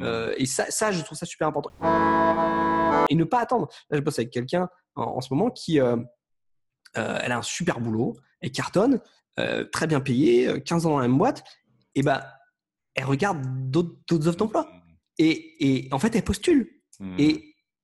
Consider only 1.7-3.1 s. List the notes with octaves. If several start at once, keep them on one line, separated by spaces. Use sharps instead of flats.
F#2 E3 A3 E4
F#2 E3 A3 E4
E3 B3 D4 A4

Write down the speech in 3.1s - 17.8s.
Et ne pas attendre. Là, je bosse avec quelqu'un en, en, ce moment qui, euh, elle a un super boulot, elle cartonne, euh, très bien payée, 15 ans dans la même boîte, et ben elle regarde d'autres offres d'emploi. Et, et, en fait, elle postule. Hmm. Et